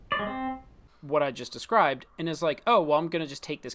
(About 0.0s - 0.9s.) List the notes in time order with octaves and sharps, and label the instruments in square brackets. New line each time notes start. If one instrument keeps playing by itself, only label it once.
[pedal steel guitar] D5
G#3
C4